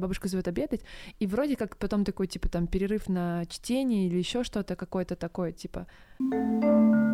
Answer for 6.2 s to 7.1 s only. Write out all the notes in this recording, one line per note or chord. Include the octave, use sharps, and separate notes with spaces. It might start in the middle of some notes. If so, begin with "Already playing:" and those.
Already playing: C4
D2 A3 A4
A3 D4 D5
D3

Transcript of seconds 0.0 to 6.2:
бабушка зовет обедать, и вроде как потом такой, типа, там, перерыв на чтение или еще что-то, какое-то такое, типа,